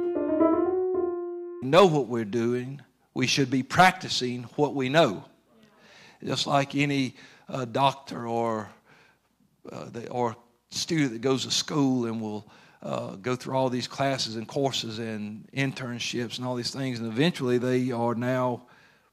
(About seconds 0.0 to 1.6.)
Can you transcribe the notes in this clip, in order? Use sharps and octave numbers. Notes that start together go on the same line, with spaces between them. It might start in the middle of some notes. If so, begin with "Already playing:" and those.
Already playing: F4
D4
D#4
E4
F4
F#4
F4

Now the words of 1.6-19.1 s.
know what we're doing, we should be practicing what we know. Just like any uh, doctor or uh, the, or student that goes to school and will uh, go through all these classes and courses and internships and all these things, and eventually they are now